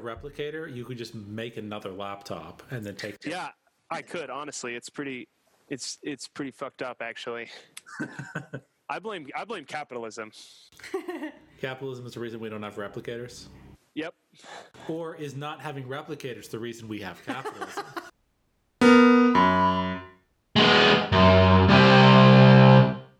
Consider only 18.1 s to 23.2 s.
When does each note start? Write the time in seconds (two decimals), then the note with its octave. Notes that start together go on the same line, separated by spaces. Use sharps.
18.81 B3 A#4
19.35 F#2 B5
20.56 G#3 B3
21.12 F#2
21.69 C2 C3